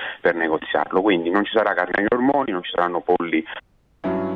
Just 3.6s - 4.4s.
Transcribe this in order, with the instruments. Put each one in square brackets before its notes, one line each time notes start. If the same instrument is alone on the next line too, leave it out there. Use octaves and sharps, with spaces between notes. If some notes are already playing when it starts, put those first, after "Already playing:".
[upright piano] G2 F#3 C#4 E4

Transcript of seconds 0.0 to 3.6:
per negoziarlo, quindi non ci sarà carne agli ormoni, non ci saranno polli uh,